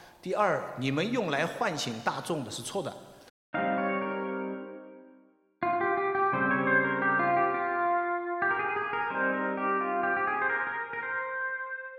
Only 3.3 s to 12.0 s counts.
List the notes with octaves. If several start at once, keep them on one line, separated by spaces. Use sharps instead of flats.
G3 C4 D#4 F5
C#5
A#4
F4
G4
G4
G4
C#3 G3 C4 C5
C#5
C5
A#4
G4
F4
G4
F4
G4
A#4
G#4
G#4
A#4
G3 C4 D#4 C5
A#4
G4
F4
G4
G4
G#4
C5
A#4
A#4
A#4
C5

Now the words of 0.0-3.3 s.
第二，你们用来唤醒大众的是错的。